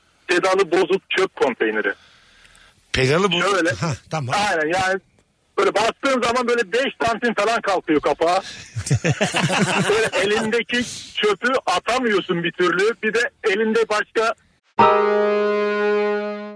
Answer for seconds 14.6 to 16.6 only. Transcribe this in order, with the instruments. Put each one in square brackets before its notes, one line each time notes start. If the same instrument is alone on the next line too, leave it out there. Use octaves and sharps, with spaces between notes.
[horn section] G#3 [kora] G4 A#4 D#5 [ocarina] G#4 [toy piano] A#5 B5 E6